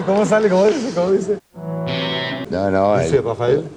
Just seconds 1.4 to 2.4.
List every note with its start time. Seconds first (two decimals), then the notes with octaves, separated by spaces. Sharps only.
1.55 A2 E3 F#3
1.87 C3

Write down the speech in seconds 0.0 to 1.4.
¿Cómo sale? ¿Cómo dice? ¿Cómo dice?